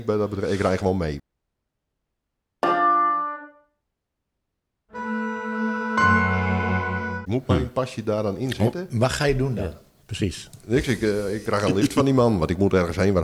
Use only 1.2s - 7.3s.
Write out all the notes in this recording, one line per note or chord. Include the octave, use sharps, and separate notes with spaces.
F3 D4
A3 B4
F#2 C6 F#6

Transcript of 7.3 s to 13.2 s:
Moet mijn pasje daar dan in zitten? Wat ga je doen dan? Precies. Niks, ik, eh, ik krijg een lift van die man, want ik moet ergens heen waar